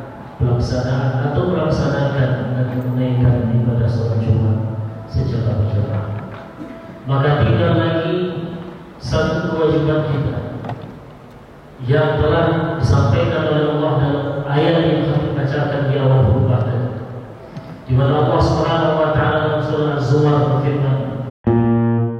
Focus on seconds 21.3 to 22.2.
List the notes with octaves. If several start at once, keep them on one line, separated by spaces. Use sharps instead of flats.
A#2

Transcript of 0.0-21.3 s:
pelaksanaan atau melaksanakan dan menunaikan ibadah sholat Jumat secara berjamaah maka tinggal lagi satu kewajiban kita yang telah disampaikan oleh Allah dalam ayat yang kami bacakan di awal khutbah tadi. Di mana Allah Subhanahu wa taala dalam surah Az-Zumar berfirman,